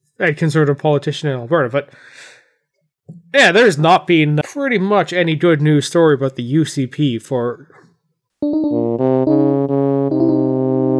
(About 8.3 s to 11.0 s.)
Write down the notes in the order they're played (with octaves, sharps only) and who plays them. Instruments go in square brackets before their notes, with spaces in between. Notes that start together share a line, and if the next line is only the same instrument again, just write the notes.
[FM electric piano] D4
D#4
D4
[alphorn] A#2
C3
[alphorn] C#3 [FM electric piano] D#4
[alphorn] C#3
[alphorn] C3 [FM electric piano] D#4
[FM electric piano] E4
D#4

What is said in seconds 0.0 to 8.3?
a conservative politician in Alberta. But yeah, there's not been pretty much any good news story about the UCP for